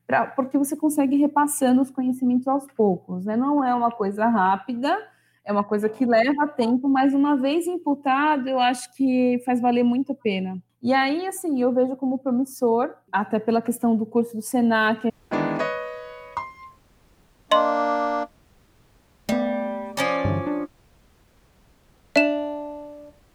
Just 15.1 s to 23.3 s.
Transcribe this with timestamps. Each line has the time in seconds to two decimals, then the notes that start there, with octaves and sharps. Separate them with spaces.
15.31 D#3 E3 G#3 B3 D4
15.59 B4 C#5 D#5
16.37 C6
17.51 A#3 D4 D#5 C6
19.29 G3 A3 B3
19.97 F3 C#4 D5
20.25 G2 D3 E3
20.47 D4
22.16 D4 E5 E7